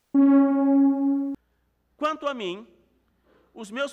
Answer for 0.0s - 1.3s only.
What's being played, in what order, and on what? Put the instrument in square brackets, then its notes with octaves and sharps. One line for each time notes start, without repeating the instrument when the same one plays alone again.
[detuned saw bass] C#4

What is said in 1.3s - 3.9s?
Quanto a mim, os meus